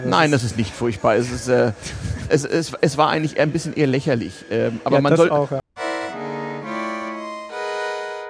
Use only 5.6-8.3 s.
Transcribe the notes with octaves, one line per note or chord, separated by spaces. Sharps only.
E4 A#4 C5 D5 E5 F#5
D3 A#3 D#4 G#4
A3 E4 F4 C#5 D5 G5
D#5 C6
G#4 A#4 B4 D#5 F#5